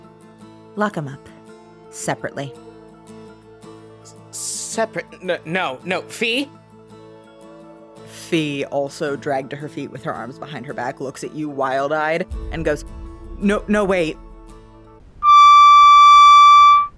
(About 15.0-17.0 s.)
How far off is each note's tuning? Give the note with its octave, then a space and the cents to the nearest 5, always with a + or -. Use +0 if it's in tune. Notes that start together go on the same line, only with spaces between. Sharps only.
D6 -15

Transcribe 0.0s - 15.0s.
Lock them up. Separately. Separate. No, no, no. Fee? Fee, also dragged to her feet with her arms behind her back, looks at you wild eyed and goes, No, no, wait.